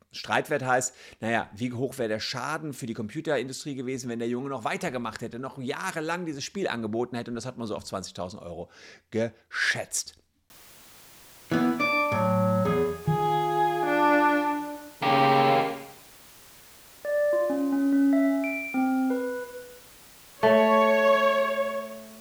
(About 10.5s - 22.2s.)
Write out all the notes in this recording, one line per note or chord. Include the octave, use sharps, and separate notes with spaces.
E3 B3
D4 D6
A2 F#3
E2 G#4
D#3 F4 G#4
D4
C#3 A#3 G4
D5
F4
C#4
C#4
C#4
E5
D7
C4
B4
A3 C#5